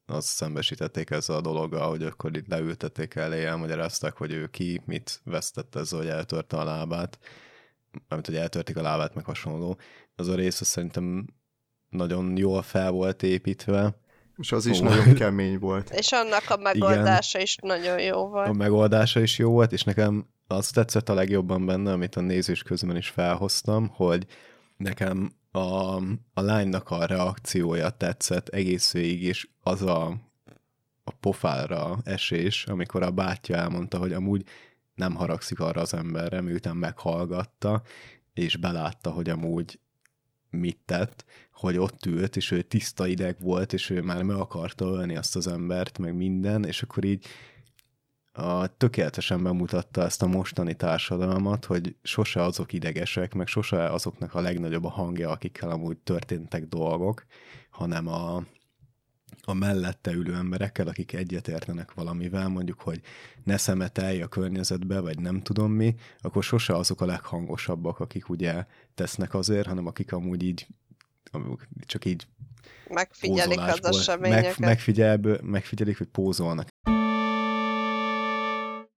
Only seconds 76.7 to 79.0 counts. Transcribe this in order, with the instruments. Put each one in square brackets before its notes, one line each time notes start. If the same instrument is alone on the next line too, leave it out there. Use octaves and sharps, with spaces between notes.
[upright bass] A3 [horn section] A4 C#5 D5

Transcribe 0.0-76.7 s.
az szembesítették ezzel a dologgal, hogy akkor itt leültették elé, elmagyarázták, hogy ő ki, mit vesztett ezzel, hogy eltörte a lábát, amit, hogy eltörték a lábát, meg hasonló. Az a rész az szerintem nagyon jól fel volt építve, és az is nagyon kemény volt. És annak a megoldása Igen, is nagyon jó volt. A megoldása is jó volt, és nekem az tetszett a legjobban benne, amit a nézés közben is felhoztam, hogy nekem a, a lánynak a reakciója tetszett egész végig, és az a, a pofára esés, amikor a bátyja elmondta, hogy amúgy nem haragszik arra az emberre, miután meghallgatta, és belátta, hogy amúgy mit tett, hogy ott ült, és ő tiszta ideg volt, és ő már meg akarta ölni azt az embert, meg minden, és akkor így a, tökéletesen bemutatta ezt a mostani társadalmat, hogy sose azok idegesek, meg sose azoknak a legnagyobb a hangja, akikkel amúgy történtek dolgok, hanem a, a mellette ülő emberekkel, akik egyetértenek valamivel, mondjuk, hogy ne szemetelj a környezetbe, vagy nem tudom mi, akkor sose azok a leghangosabbak, akik ugye tesznek azért, hanem akik amúgy így csak így megfigyelik az eseményeket. Meg, megfigyel, megfigyelik, hogy pózolnak